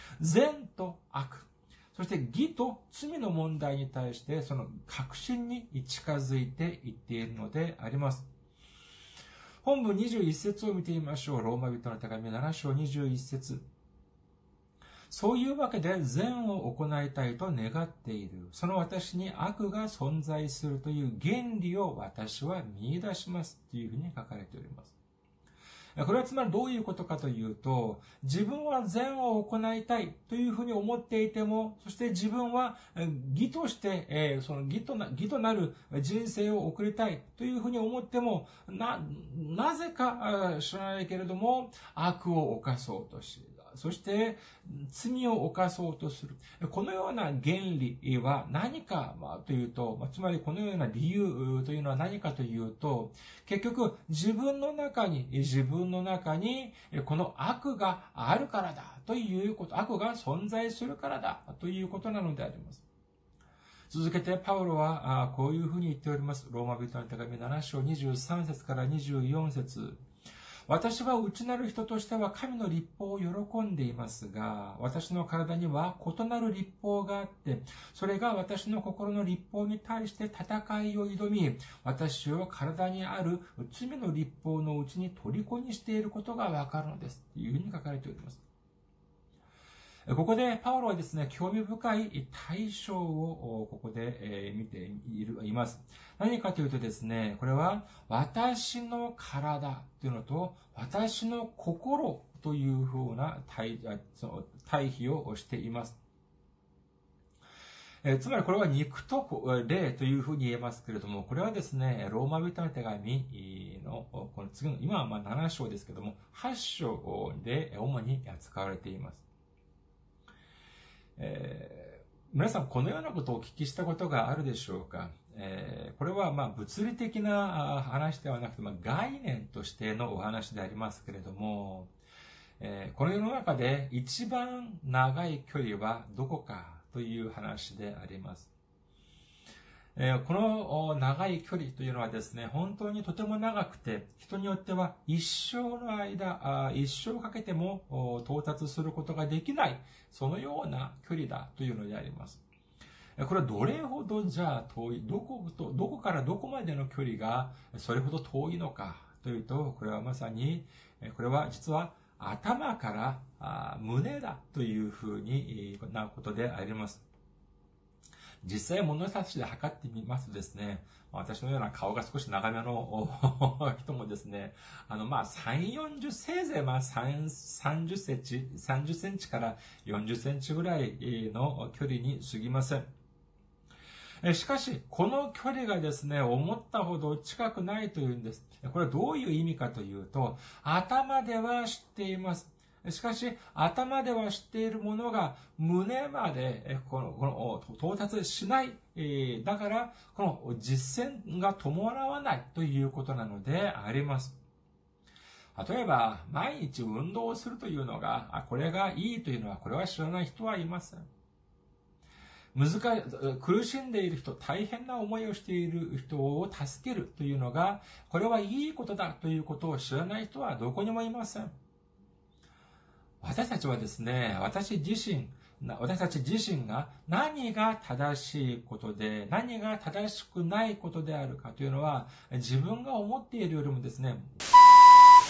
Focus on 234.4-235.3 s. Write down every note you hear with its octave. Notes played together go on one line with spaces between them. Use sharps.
B5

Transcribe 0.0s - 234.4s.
善と悪。そして義と罪の問題に対してその確信に近づいていっているのであります。本文21節を見てみましょう。ローマ人の手紙7章21節 そういうわけで善を行いたいと願っている。その私に悪が存在するという原理を私は見出します。というふうに書かれております。これはつまりどういうことかというと、自分は善を行いたいというふうに思っていても、そして自分は義として、その義とな、義となる人生を送りたいというふうに思っても、な、なぜか知らないけれども、悪を犯そうとし、そして罪を犯そうとする。このような原理は何かというと、つまりこのような理由というのは何かというと、結局自分の中に、自分の中にこの悪があるからだということ、悪が存在するからだということなのであります。続けてパウロはこういうふうに言っております。ローマ人の手紙7章23節から24節 私は内なる人としては神の立法を喜んでいますが、私の体には異なる立法があって、それが私の心の立法に対して戦いを挑み、私を体にある罪の立法のうちに虜にしていることがわかるのです。というふうに書かれております。ここでパウロはですね、興味深い対象をここで見ている、います。何かというとですね、これは私の体というのと私の心というふうな対対比をしています。えつまりこれは肉と霊というふうに言えますけれども、これはですね、ローマ人の手紙の、この次の、今はまあ7章ですけども、8章で主に扱われています。えー、皆さんこのようなことをお聞きしたことがあるでしょうか、えー、これはまあ物理的な話ではなくて、まあ、概念としてのお話でありますけれども、えー、この世の中で一番長い距離はどこかという話であります。この長い距離というのはですね、本当にとても長くて、人によっては一生の間、一生かけても到達することができない、そのような距離だというのであります。これはどれほどじゃあ遠い、どこと、どこからどこまでの距離がそれほど遠いのかというと、これはまさに、これは実は頭から胸だというふうになことであります。実際物差しで測ってみますとですね、私のような顔が少し長めの人もですね、あの、まあ、3、40、せいぜいまあ、3、30センチ、30センチから40センチぐらい の距離に過ぎません。しかし、この距離がですね、思ったほど近くないというんです。これはどういう意味かというと、頭では知っています。しかし、頭では知っているものが胸までこのこの到達しない。だから、この実践が伴わないということなのであります。例えば、毎日運動をするというのが、これがいいというのは、これは知らない人はいません。難苦しんでいる人、大変な思いをしている人を助けるというのが、これはいいことだということを知らない人はどこにもいません。私たちはですね、私自身、私たち自身が何が正しいことで、何が正しくないことであるかというのは、自分が思っているよりもですね、